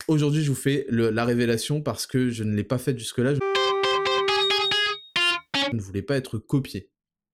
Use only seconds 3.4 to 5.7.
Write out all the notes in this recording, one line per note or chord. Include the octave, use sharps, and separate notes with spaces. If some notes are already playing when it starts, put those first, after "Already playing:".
Already playing: G4
C5
C5
C5
G#4
G#4
G#4
F4
C#4